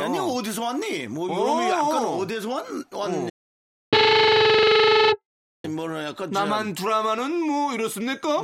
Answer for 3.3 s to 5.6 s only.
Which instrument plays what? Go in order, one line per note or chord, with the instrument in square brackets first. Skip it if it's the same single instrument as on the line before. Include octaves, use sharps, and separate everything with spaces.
[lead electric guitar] G#4 A4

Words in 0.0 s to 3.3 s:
야, 니 어디서 왔니? 뭐 어. 이러면 약간 어디서 왔, 왔니?